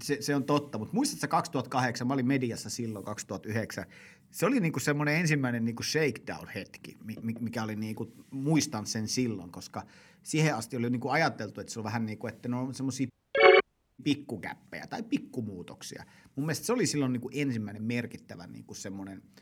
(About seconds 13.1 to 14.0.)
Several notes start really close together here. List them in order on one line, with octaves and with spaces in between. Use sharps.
C#5 A4 F#5 F#4 G4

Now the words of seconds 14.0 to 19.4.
pikkukäppejä tai pikkumuutoksia. Mun mielestä se oli silloin niinku ensimmäinen merkittävä niinku semmoinen